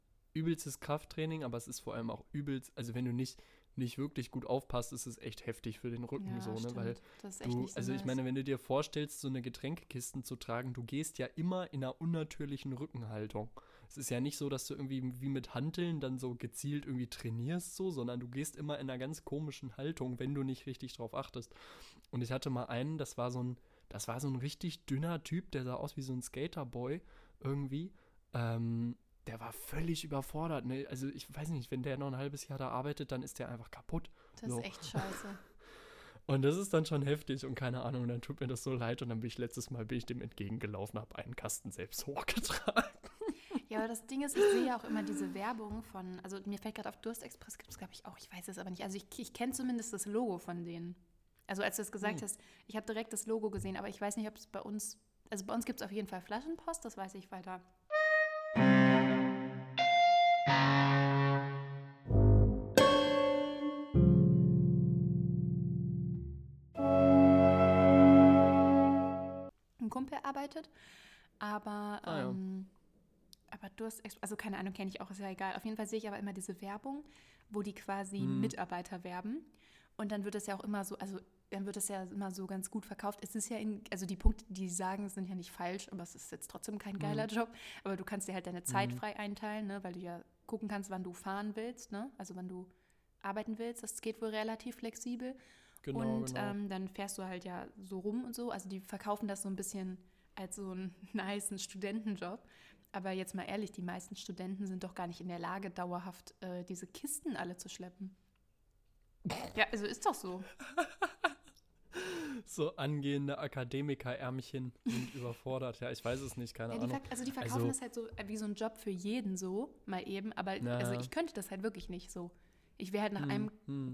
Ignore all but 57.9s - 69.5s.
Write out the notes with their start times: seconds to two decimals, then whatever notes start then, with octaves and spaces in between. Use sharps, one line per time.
57.93 D#5
58.55 C3 G3
59.79 F5
60.48 C#3 A#5
62.07 G#1
62.78 D4 C5 C#5
63.94 D2 A#2 C#3 F3 G3 F4
66.80 F#2 C#3 C#4 E5